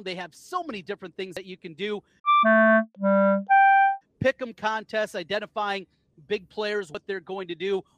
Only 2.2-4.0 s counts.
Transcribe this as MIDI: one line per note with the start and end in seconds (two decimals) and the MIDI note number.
2.27 2.40 86
2.44 2.78 57
2.98 3.37 55
3.50 3.90 79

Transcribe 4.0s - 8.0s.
Pick 'em contests identifying big players what they're going to do